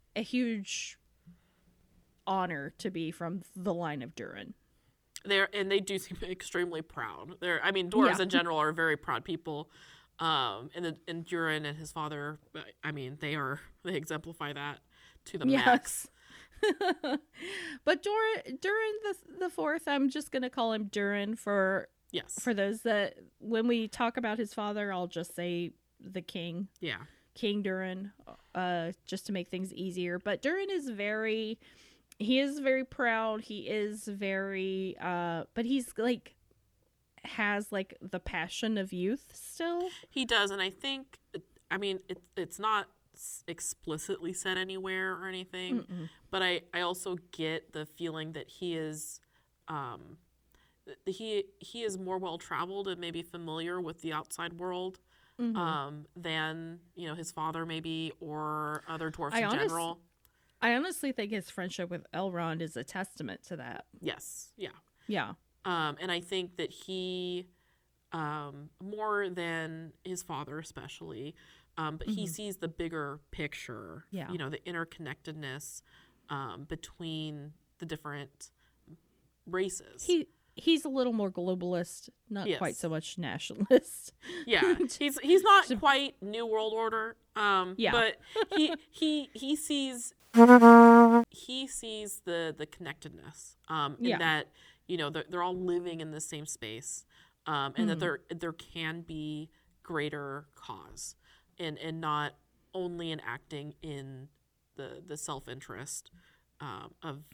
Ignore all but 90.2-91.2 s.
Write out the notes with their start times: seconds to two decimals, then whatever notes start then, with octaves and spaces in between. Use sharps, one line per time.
90.35 A#3
90.47 B3
90.60 A#3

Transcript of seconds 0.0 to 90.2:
a huge honor to be from the line of Durin. They're and they do seem extremely proud. They're I mean dwarves Yeah. in general are very proud people. Um, and the, and Durin and his father, I mean, they are they exemplify that to the max. but Durin Durin the the fourth, I'm just gonna call him Durin for Yes. for those that when we talk about his father, I'll just say the king. yeah. King Durin, uh, just to make things easier. But Durin is very, he is very proud. He is very, uh, but he's like, has like the passion of youth still. He does, and I think, I mean, it, it's not explicitly said anywhere or anything, but I, I also get the feeling that he is, um, he he is more well traveled and maybe familiar with the outside world. Um, than you know his father maybe or other dwarfs I in honest- general. I honestly think his friendship with Elrond is a testament to that. Yes, yeah. Yeah. Um, and I think that he, um, more than his father, especially, um, but he sees the bigger picture. Mm-hmm. Yeah. You know, the interconnectedness um, between the different races. He he's a little more globalist, not quite so much nationalist. yeah, he's he's not quite New World Order. Um, Yeah. but he he he sees